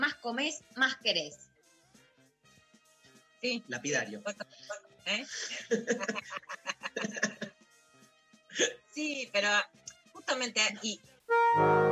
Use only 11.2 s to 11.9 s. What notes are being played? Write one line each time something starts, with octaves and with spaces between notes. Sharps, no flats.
A#4
G#2 D#3 F#3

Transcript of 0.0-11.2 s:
Más comes, más querés. Sí. Lapidario. ¿Eh? sí, pero justamente, y,